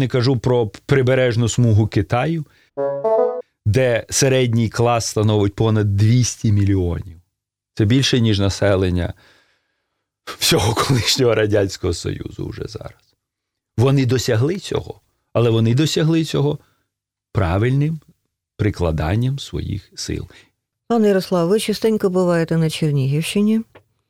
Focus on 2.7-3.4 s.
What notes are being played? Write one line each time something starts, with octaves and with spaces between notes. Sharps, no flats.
C#3
A3
B3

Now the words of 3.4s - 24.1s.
де середній клас становить понад 200 мільйонів. Це більше, ніж населення всього колишнього Радянського Союзу вже зараз. Вони досягли цього, але вони досягли цього правильним прикладанням своїх сил. Пане Ярослав, ви частенько буваєте на Чернігівщині.